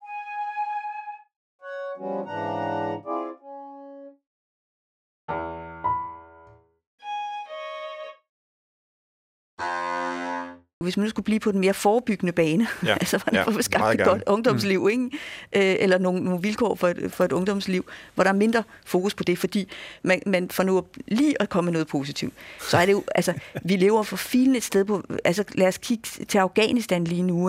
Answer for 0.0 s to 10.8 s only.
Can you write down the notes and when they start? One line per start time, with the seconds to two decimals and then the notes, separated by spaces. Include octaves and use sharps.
0.02 G#5
1.62 C#5 F#5
1.97 F3 G3 B3 C#4 F#4
2.25 G#2 C#3 E3 D4 F#5 A#5
3.05 C4 E4 F4 G#4 D5
3.40 C#4
5.28 E2 E3
5.84 B5
7.02 G#5
7.48 C#5 D#5
9.60 F2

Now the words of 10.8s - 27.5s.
Hvis man nu skulle blive på den mere forebyggende bane, ja. altså hvordan ja, får skabt et godt ungdomsliv, mm. ikke? Øh, eller nogle, nogle vilkår for et, for et ungdomsliv, hvor der er mindre fokus på det, fordi man, man får nu lige at komme med noget positivt. Så er det jo, altså, vi lever for filen et sted på, altså lad os kigge til Afghanistan lige nu,